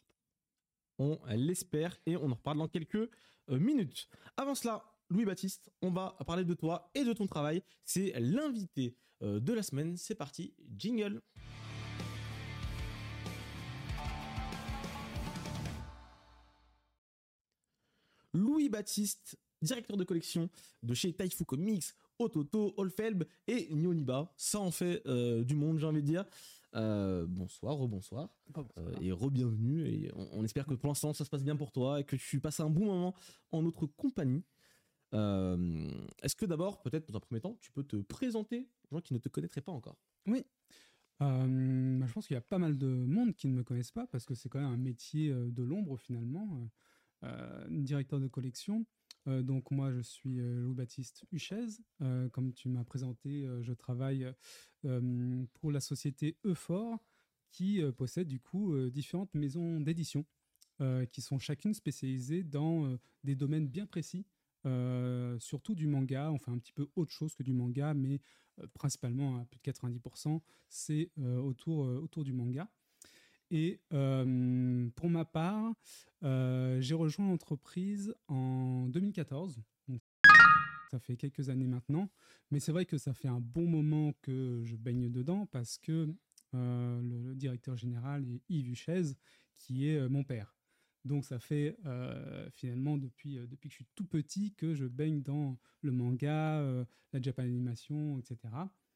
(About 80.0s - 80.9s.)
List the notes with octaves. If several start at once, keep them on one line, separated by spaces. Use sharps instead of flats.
G#6
D#6
A#6
F6
D#6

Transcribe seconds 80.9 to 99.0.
ça fait quelques années maintenant, mais c'est vrai que ça fait un bon moment que je baigne dedans parce que le, directeur général est Yves Huchez, qui est mon père. Donc ça fait euh, finalement depuis, euh, depuis que je suis tout petit que je baigne dans le manga, euh, la Japan Animation, etc.